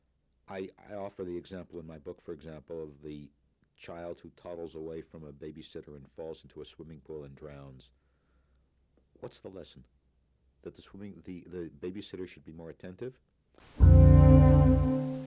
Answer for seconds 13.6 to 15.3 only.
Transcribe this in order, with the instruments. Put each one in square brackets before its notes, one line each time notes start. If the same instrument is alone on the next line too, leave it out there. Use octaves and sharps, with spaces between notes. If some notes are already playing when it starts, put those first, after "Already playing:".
[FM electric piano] B1 F2 [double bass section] D3 C4